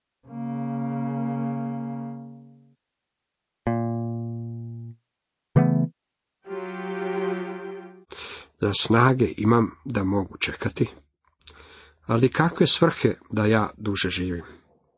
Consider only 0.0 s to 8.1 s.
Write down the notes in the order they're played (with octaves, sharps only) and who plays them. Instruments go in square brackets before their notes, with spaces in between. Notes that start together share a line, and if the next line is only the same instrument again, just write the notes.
[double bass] C#3 A#3
[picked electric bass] A#2
C#3 E3 A3 B3
[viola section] F#3 F4 G4 G5